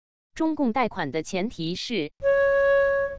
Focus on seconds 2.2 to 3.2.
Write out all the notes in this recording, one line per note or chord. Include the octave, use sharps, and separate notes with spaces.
C#5